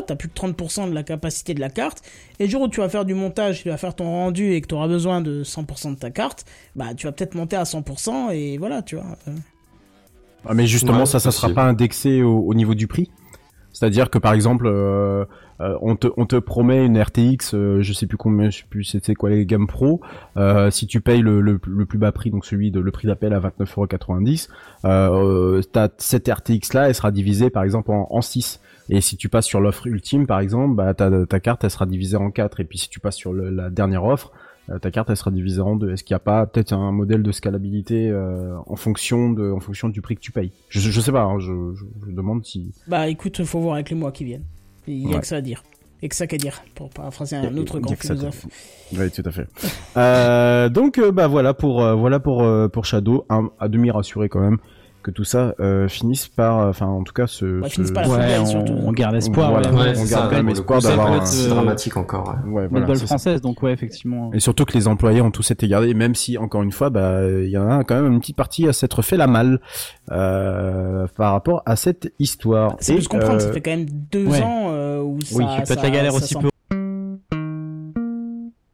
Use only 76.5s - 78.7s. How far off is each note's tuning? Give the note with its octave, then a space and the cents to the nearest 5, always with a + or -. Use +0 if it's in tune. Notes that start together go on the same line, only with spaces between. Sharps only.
G3 -20
D#3 +5
A#3 +5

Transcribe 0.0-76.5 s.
t'as plus que 30% de la capacité de la carte. Et le jour où tu vas faire du montage, tu vas faire ton rendu et que tu auras besoin de 100% de ta carte, bah tu vas peut-être monter à 100% et voilà, tu vois. Euh, Ah, mais justement, Ouais, ça, ça sera possible. pas indexé au, au niveau du prix? C'est-à-dire que par exemple, euh, euh, on te promet une RTX, euh, je sais plus combien, je sais plus c'était quoi les gammes pro. Euh, si tu payes le, plus bas prix, donc celui de le prix d'appel à 29,90€, euh, ta cette RTX là, elle sera divisée par exemple en, en 6. Et si tu passes sur l'offre ultime, par exemple, bah ta, ta carte elle sera divisée en 4. Et puis si tu passes sur la dernière offre, ta carte elle sera divisée en deux. Est-ce qu'il n'y a pas peut-être un modèle de scalabilité euh, en fonction de en fonction du prix que tu payes? Je, je sais pas, hein, je, je, je demande si Bah écoute, faut voir avec les mois qui viennent. Il y a Ouais. que ça à dire. Et que ça qu'à dire, pour paraphraser un autre grand philosophe. Oui, tout à fait. euh, donc euh, bah voilà pour euh, voilà pour euh, pour Shadow, un, à demi rassuré quand même que tout ça euh, finisse par enfin en tout cas ce, Ouais, ce- finisse par la Ouais, poubelle, on, garde espoir. Voilà. ouais. On c'est garde même espoir d'avoir un- euh, dramatique encore. ouais. voilà, c'est française, donc ouais, effectivement. Et surtout que les employés ont tous été gardés, même si encore une fois, bah il y en a quand même une petite partie à s'être fait la malle euh, par rapport à cette histoire. Ça Et, peut se comprendre, euh, ça fait quand même deux ouais. ans euh, où ça, Oui, qui peut être ça- la galère ça aussi sent pour